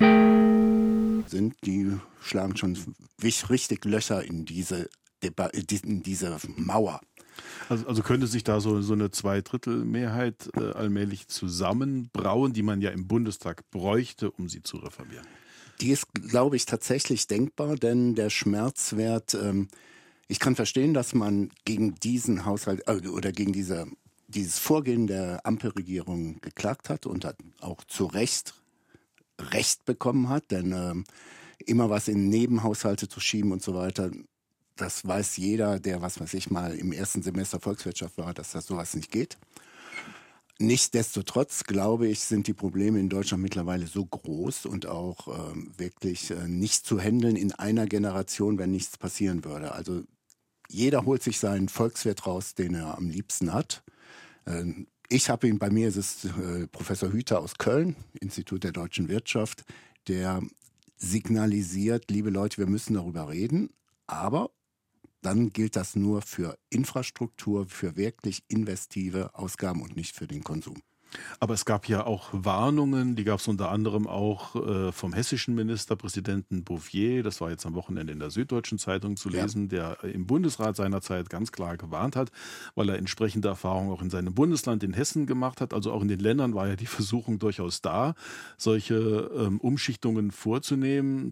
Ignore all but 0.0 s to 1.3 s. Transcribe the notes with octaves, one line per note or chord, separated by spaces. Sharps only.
A3 G#4 A#4 G5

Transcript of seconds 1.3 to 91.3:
sind, die schlagen schon richtig Löcher in diese in diese Mauer. Also, also könnte sich da so, so eine Zweidrittelmehrheit äh, allmählich zusammenbrauen, die man ja im Bundestag bräuchte, um sie zu reformieren? Die ist, glaube ich, tatsächlich denkbar, denn der Schmerzwert, ähm, ich kann verstehen, dass man gegen diesen Haushalt äh, oder gegen diese, dieses Vorgehen der Ampelregierung geklagt hat und hat auch zu Recht Recht bekommen hat, denn ähm, immer was in Nebenhaushalte zu schieben und so weiter, das weiß jeder, der, was weiß ich mal, im ersten Semester Volkswirtschaft war, dass das sowas nicht geht. Nichtsdestotrotz, glaube ich, sind die Probleme in Deutschland mittlerweile so groß und auch ähm, wirklich äh, nicht zu handeln in einer Generation, wenn nichts passieren würde. Also jeder holt sich seinen Volkswirt raus, den er am liebsten hat. Ähm, ich habe ihn, bei mir ist es äh, Professor Hüter aus Köln, Institut der deutschen Wirtschaft, der signalisiert, liebe Leute, wir müssen darüber reden, aber dann gilt das nur für Infrastruktur, für wirklich investive Ausgaben und nicht für den Konsum. Aber es gab ja auch Warnungen, die gab es unter anderem auch äh, vom hessischen Ministerpräsidenten Bouffier, das war jetzt am Wochenende in der Süddeutschen Zeitung zu lesen, ja. der im Bundesrat seinerzeit ganz klar gewarnt hat, weil er entsprechende Erfahrungen auch in seinem Bundesland in Hessen gemacht hat. Also auch in den Ländern war ja die Versuchung durchaus da, solche ähm, Umschichtungen vorzunehmen.